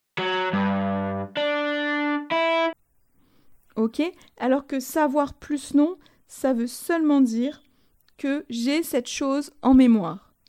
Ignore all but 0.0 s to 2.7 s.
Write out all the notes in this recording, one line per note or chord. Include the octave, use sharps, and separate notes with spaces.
F#3
G2
D4
E4